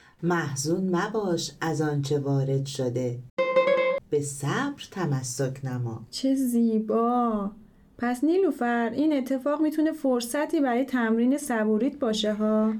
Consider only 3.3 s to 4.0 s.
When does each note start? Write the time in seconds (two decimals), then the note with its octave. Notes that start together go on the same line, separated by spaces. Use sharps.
3.38 C5
3.56 C5
3.67 C#5
3.77 C5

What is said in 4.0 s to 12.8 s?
به صبر تمسک نما. چه زیبا. پس نیلوفر این اتفاق می‌تونه فرصتی برای تمرین صبوریت باشه ها.